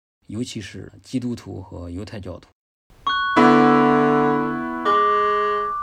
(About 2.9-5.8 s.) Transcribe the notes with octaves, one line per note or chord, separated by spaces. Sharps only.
C#6 F#6
D3 B3 E4
G#3 D6